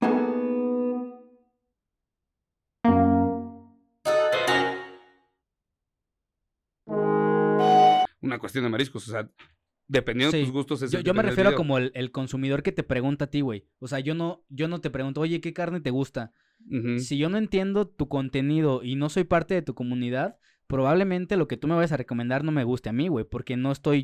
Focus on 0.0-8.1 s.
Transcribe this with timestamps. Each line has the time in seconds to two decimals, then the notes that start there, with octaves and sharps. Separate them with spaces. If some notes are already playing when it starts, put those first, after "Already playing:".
0.02 A#3 B3 D#4 F#4 G#4 A4
2.85 F#2 A#3
4.05 D#4 F#4 A4
4.32 F4 B4 C5 D#5
4.47 C#4 F#4 A#4 G#5
6.88 G#1 D#3 G#3
7.61 F#5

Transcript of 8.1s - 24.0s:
una cuestión de mariscos, o sea, dependiendo Sí. de tus gustos es Yo, yo me refiero a como el, el consumidor que te pregunta a ti, güey. O sea, yo no, yo no te pregunto, oye, ¿qué carne te gusta? Si yo no entiendo tu contenido y no soy parte de tu comunidad, probablemente lo que tú me vayas a recomendar no me guste a mí, güey, porque no estoy